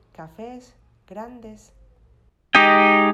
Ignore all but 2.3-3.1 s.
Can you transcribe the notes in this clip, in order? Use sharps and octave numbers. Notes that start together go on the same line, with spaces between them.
G#3 D#4 G4 D#5 G5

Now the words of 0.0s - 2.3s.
cafés, grandes,